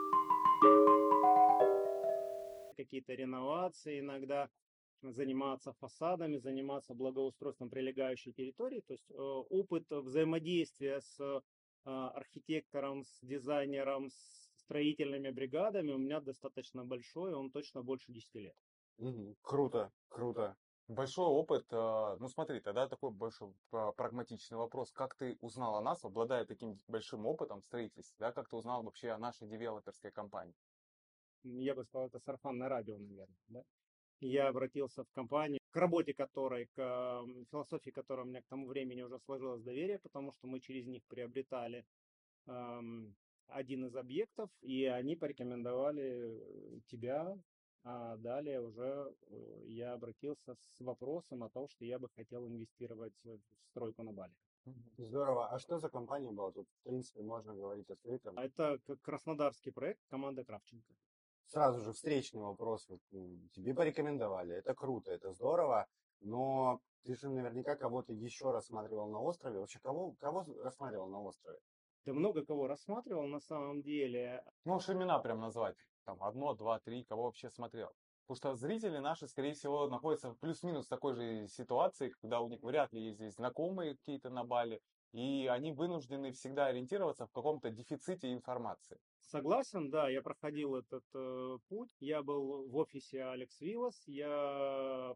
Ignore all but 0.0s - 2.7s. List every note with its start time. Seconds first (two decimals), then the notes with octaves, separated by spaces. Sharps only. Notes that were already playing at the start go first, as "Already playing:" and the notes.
Already playing: D#4 G4 D6
0.13 C6
0.30 B5
0.45 C6
0.62 D#4 G#4 C#5 D6
0.87 C6
1.11 B5
1.23 F#5
1.36 F#5
1.49 G5
1.60 G4 B4 D5 D#5
1.85 E5
2.03 E5
2.09 D#5